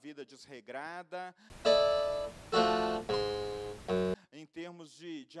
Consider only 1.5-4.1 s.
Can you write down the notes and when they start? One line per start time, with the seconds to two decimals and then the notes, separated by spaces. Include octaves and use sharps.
1.65 E4 A4 D5 D#5
2.53 F3 A3 D4 F#4 A4
3.09 G#2 C6
3.89 F#2